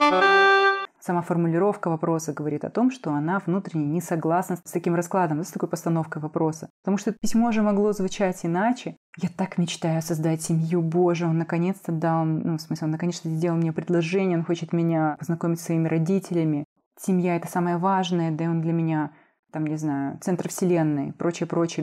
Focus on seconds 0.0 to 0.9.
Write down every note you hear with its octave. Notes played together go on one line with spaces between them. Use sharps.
D4
F#3
G4